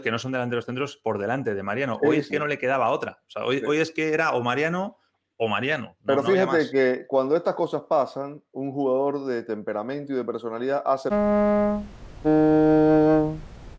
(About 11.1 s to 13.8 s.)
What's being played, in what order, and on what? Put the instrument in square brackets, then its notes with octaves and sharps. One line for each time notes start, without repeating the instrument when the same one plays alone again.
[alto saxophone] G#3
D#3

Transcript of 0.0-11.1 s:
que no son delanteros centros por delante de Mariano. Hoy es que no le quedaba otra. hoy, hoy es que era o Mariano o Mariano. Pero fíjate que cuando estas cosas pasan, un jugador de temperamento y de personalidad hace